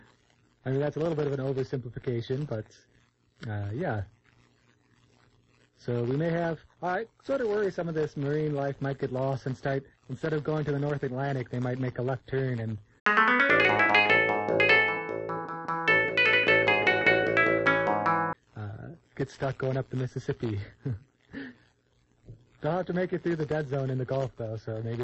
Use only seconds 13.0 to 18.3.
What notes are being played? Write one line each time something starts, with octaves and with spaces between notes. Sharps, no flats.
G#3
A3
B3
C#4
A1 D4
G#4
G#2 F#4
E4
G#2
G#4
A1 A4
G#2
A1
G#4
G#2 A4
E3
A1
E3
E3
E3
A1 A4
A1
B4
A1 A4
B4
A1 A4
G#2 G#4
A1 F#4
A1 F#4
A1
E4
A1
E3 C#4
G#2
E3